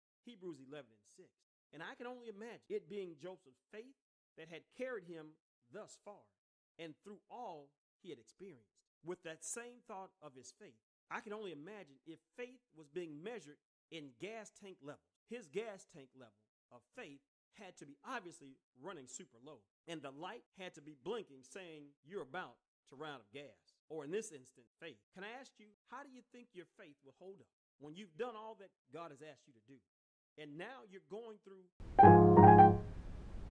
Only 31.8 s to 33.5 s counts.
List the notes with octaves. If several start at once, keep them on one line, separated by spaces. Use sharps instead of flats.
G5
G#2 F3 G#5
G#2 F3 A#5
G5
G#5
G5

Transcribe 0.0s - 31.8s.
Hebrews 11 and 6. And I can only imagine it being Joseph's faith that had carried him thus far and through all he had experienced. With that same thought of his faith, I can only imagine if faith was being measured in gas tank levels. His gas tank level of faith had to be obviously running super low, and the light had to be blinking saying you're about to run out of gas, or in this instant, faith. Can I ask you, how do you think your faith will hold up when you've done all that God has asked you to do? And now you're going through